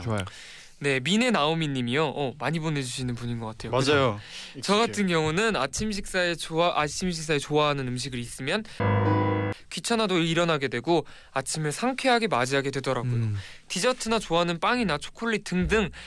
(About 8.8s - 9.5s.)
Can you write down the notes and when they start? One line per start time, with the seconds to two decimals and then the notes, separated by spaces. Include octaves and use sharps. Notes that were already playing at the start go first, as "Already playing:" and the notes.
Already playing: G#1 F#3 B4
9.05 D#3 B4